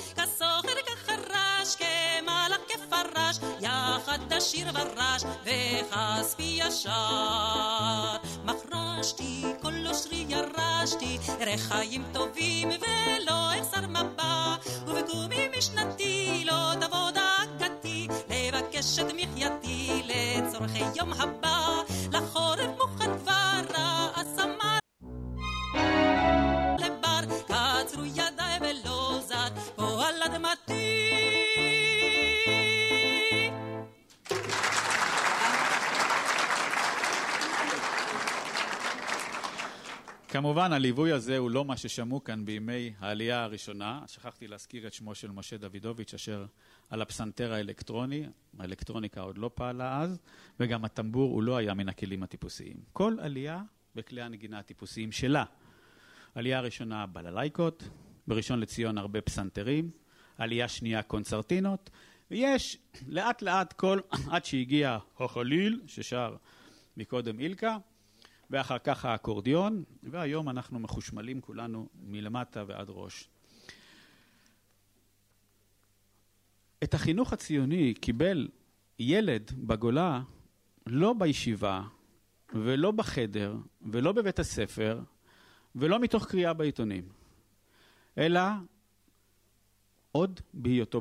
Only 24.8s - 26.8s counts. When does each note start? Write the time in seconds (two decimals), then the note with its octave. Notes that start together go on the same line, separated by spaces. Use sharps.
25.02 B1
25.41 C6 D#6
25.74 G2 G3 C#4 D#4 F#5
26.16 C#2 E4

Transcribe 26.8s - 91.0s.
לבר, קצרו ידיי ולא זד, פה על אדמתי. כמובן, הליווי הזה הוא לא מה ששמעו כאן בימי העלייה הראשונה. שכחתי להזכיר את שמו של משה דוידוביץ', אשר על הפסנתר האלקטרוני, האלקטרוניקה עוד לא פעלה אז, וגם הטמבור הוא לא היה מן הכלים הטיפוסיים. כל עלייה בכלי הנגינה הטיפוסיים שלה. עלייה ראשונה בללייקות, בראשון לציון הרבה פסנתרים, עלייה שנייה קונצרטינות, ויש לאט לאט כל, עד שהגיע החליל, ששר מקודם אילקה, ואחר כך האקורדיון, והיום אנחנו מחושמלים כולנו מלמטה ועד ראש. את החינוך הציוני קיבל ילד בגולה לא בישיבה ולא בחדר ולא בבית הספר ולא מתוך קריאה בעיתונים, אלא עוד בהיותו